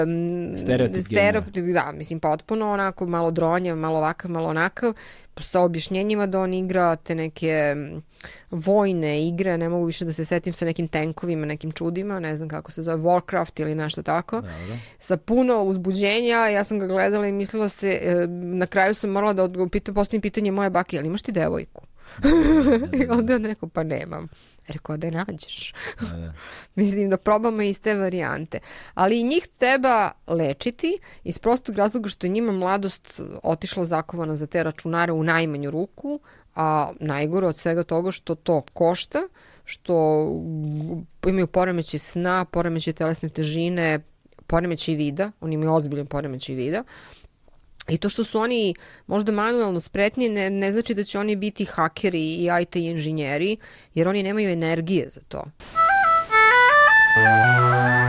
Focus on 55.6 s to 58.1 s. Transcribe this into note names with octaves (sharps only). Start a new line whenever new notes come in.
E5
G5
E5
A4
B4
D5
A5
A5
A2
G5
B2 F#5
E5
G5
A5